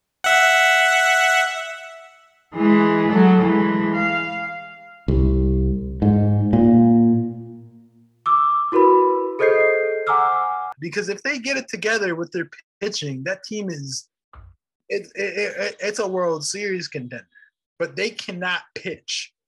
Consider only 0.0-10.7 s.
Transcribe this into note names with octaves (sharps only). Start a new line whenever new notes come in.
E5 F#5
E3 G#3
F#3 A4
E3 G#3
F5
C2
G#2
A#2
D6 E6
E4 F#4 A#4 B4 B5
G#4 A4 C5 D#5 G6 C7
F#5 G#5 A#5 D6 E6 F6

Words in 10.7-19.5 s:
because if they get it together with their pitching, that team is it, it, it it's a World Series contender. But they cannot pitch,